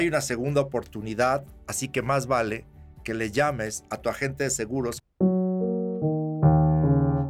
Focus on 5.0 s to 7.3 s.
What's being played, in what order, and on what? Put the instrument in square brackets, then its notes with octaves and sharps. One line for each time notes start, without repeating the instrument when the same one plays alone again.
[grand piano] F#3
A#3
D#3
D#2
C#3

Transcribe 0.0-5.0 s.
hay una segunda oportunidad, así que más vale que le llames a tu agente de seguros,